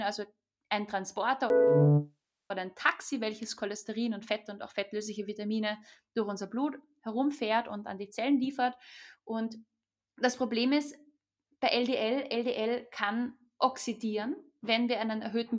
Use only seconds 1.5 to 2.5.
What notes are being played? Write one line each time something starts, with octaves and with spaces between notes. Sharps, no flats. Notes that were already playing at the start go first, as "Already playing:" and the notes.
Already playing: B2 A3 C#4 G#4 B4
D3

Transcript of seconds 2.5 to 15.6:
oder ein Taxi, welches Cholesterin und Fett und auch fettlösliche Vitamine durch unser Blut herumfährt und an die Zellen liefert. Und das Problem ist, bei LDL, LDL kann oxidieren, wenn wir einen erhöhten